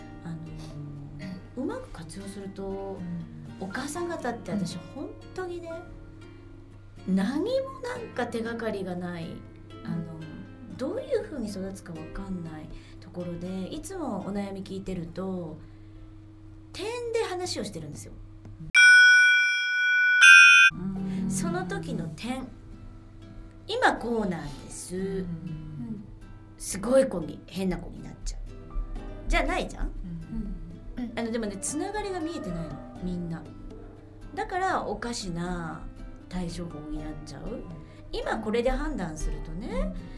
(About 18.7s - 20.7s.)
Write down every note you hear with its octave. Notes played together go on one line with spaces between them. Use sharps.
F#6 D7
F6 G6 D#7 F7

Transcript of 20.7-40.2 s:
その時の点。今こうなんです。すごい子に変な子になっちゃう。じゃないじゃん。うん。あのでもねつながりが見えてないの。みんな。だからおかしな対処法になっちゃう。今これで判断するとね